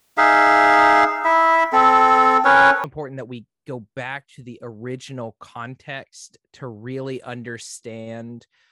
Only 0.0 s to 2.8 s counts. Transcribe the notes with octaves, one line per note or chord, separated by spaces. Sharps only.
D#4 G#4 E5 F5
E4 E5
C4 A4
C#4 A#4 B4 C#5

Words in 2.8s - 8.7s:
important that we go back to the original context to really understand